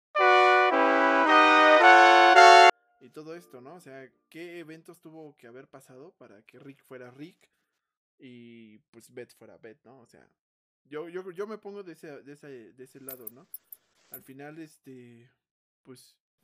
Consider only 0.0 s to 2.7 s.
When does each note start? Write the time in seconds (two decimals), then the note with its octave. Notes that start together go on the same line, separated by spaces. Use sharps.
0.17 F#4 B4 D5
0.72 C#4 E4 G4 B4
1.25 D#4 G4 B4 D#5 F#5
1.80 F4 A4 C#5 F#5
2.34 F#4 A4 C#5 F5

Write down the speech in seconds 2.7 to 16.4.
y todo esto, ¿no? O sea, ¿qué eventos tuvo que haber pasado para que Rick fuera Rick y pues Beth fuera Beth, ¿no? O sea, yo, yo, yo me pongo de ese, de ese, de ese lado, ¿no? Al final, este, pues,